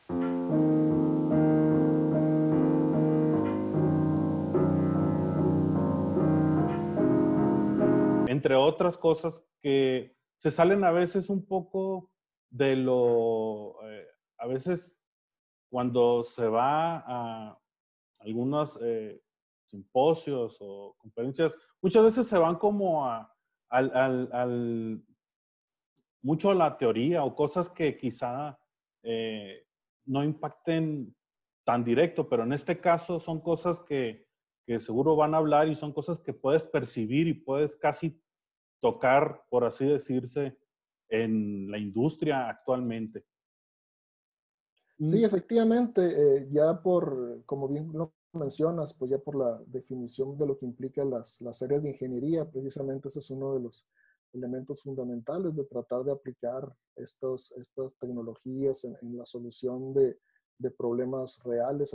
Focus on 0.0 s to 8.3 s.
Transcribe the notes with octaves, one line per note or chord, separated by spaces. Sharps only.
F2
D#3 A#3 D#4
F2
D#3 A#3 D#4
F2
D#3 A#3 D#4
F2
D#3 A#3 D#4
G#1
F#2 D#3
G#1
F#2 D#3
G#1
F#2 D#3
G#1
F#2 D#3
C#2
C3 F3 G#3 D#4
C#2
C3 F3 G#3 D#4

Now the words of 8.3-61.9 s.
entre otras cosas que se salen a veces un poco de lo, eh, a veces cuando se va a algunos eh, simposios o conferencias, muchas veces se van como a, al, al, mucho a la teoría o cosas que quizá no impacten tan directo, pero en este caso son cosas que, que seguro van a hablar y son cosas que puedes percibir y puedes casi tocar, por así decirse, en la industria actualmente. Sí, mm. efectivamente, eh, ya por, como bien lo mencionas, pues ya por la definición de lo que implica las, las áreas de ingeniería, precisamente ese es uno de los elementos fundamentales de tratar de aplicar estos, estas tecnologías en la solución de, de problemas reales,